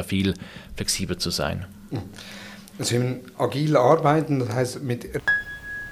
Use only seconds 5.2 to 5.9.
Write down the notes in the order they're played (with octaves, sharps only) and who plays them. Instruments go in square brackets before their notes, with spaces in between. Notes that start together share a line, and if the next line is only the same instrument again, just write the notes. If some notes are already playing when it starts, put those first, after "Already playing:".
[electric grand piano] G#6